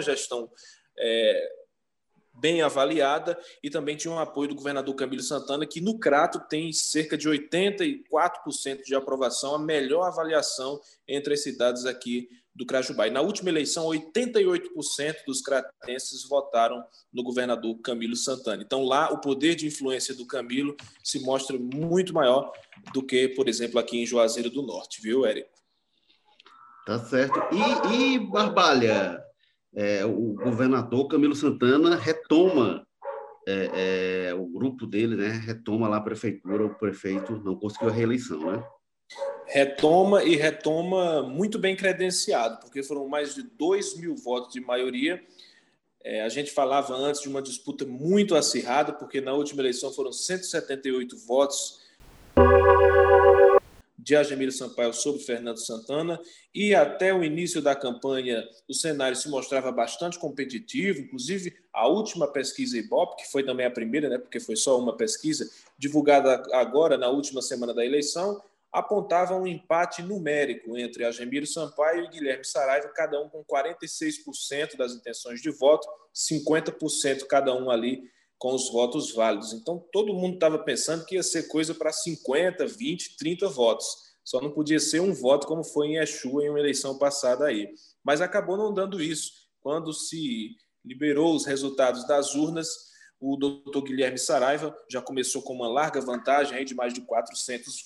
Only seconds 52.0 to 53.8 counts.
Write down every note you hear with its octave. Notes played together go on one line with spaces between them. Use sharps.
E2 G4 B4 C#5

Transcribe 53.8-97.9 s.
de Agemiro Sampaio sobre Fernando Santana, e até o início da campanha o cenário se mostrava bastante competitivo, inclusive a última pesquisa Ibope, que foi também a primeira, né, porque foi só uma pesquisa, divulgada agora na última semana da eleição, apontava um empate numérico entre Agemiro Sampaio e Guilherme Saraiva, cada um com 46% das intenções de voto, 50% cada um ali com os votos válidos. Então, todo mundo estava pensando que ia ser coisa para 50, 20, 30 votos. Só não podia ser um voto como foi em Exu em uma eleição passada aí. Mas acabou não dando isso. Quando se liberou os resultados das urnas, o doutor Guilherme Saraiva já começou com uma larga vantagem aí de mais de 400